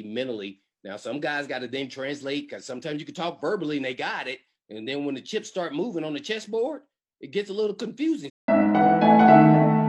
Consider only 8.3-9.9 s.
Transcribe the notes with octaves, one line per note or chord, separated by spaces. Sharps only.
G#2 E5
E3 F#5
A3 G#5
F#5
D#3 E5
A3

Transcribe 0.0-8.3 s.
mentally. Now, some guys got to then translate because sometimes you can talk verbally and they got it. And then when the chips start moving on the chessboard, it gets a little confusing.